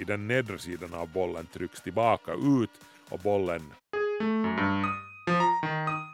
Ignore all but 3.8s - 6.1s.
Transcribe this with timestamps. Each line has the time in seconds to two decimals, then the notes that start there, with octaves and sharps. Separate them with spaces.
3.93 G#4
4.20 A3
4.44 F#2
4.57 G2
4.84 D#6
5.27 F3
5.40 A#5
5.63 D#3
5.87 D#6